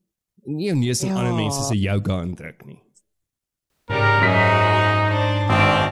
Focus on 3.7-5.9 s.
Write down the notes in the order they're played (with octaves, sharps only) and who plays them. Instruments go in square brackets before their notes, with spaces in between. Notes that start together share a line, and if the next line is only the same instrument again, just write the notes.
[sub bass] G#2 [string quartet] C#3 G3 [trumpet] A#4
[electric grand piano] F#2 B6 [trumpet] D#4 [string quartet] F#4 G#4 C5
[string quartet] D4 C5
[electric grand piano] G#1 [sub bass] G2 [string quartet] B2 D4 D6 [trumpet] C4